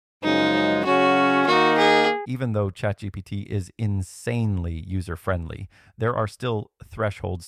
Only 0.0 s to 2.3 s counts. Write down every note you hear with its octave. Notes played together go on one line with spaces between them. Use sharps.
F#2 C#3 F3 G#3 D#4
C#3 F#3 C#4 F#4
D#3 A#3 D#4 F#4
G#4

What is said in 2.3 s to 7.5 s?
even though ChatGPT is insanely user friendly, there are still thresholds